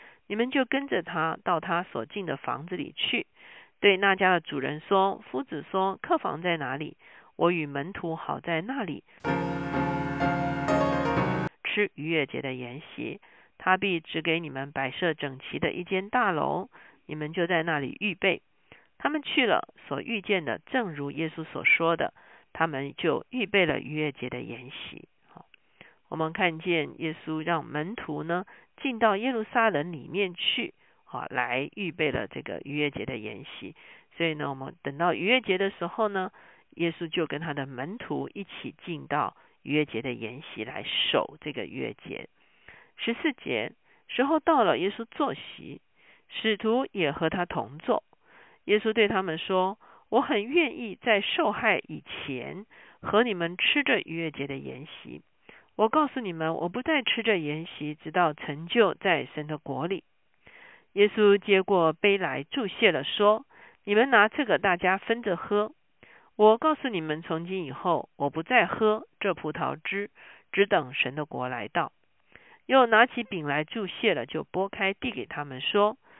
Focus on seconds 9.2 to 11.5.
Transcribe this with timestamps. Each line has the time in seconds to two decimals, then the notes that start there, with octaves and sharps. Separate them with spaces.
9.24 D#2 C#3 F3 A#4
9.73 D#2 C#3 F3
10.20 D#2 C#3 F3 F5
10.68 D#2 C#3 F3 D#5
10.81 C#5
10.92 C5
11.05 A#4
11.17 C2 C3 D#3 F#3